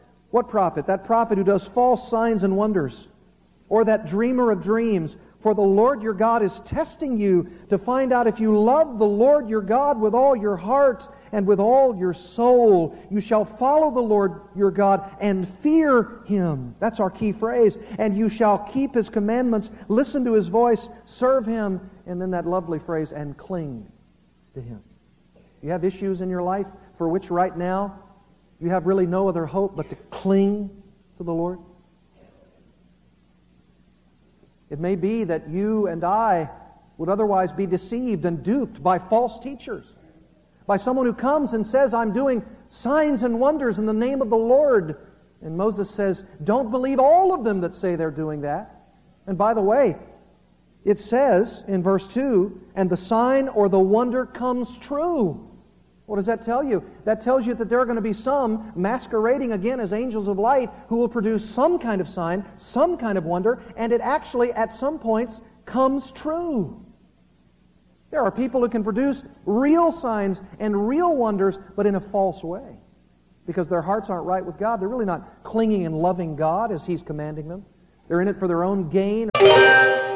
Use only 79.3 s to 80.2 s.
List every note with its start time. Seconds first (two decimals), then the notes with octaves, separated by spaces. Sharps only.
79.35 D5
79.40 G4
79.45 D#5
79.50 A#4
79.56 C4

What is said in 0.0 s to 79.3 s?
What prophet? That prophet who does false signs and wonders. Or that dreamer of dreams. For the Lord your God is testing you to find out if you love the Lord your God with all your heart and with all your soul. You shall follow the Lord your God and fear him. That's our key phrase. And you shall keep his commandments, listen to his voice, serve him, and then that lovely phrase, and cling to him. You have issues in your life for which right now you have really no other hope but to cling to the Lord? It may be that you and I would otherwise be deceived and duped by false teachers, by someone who comes and says, I'm doing signs and wonders in the name of the Lord. And Moses says, Don't believe all of them that say they're doing that. And by the way, it says in verse 2, and the sign or the wonder comes true. What does that tell you? That tells you that there are going to be some masquerading again as angels of light who will produce some kind of sign, some kind of wonder, and it actually, at some points, comes true. There are people who can produce real signs and real wonders, but in a false way. Because their hearts aren't right with God. They're really not clinging and loving God as He's commanding them. They're in it for their own gain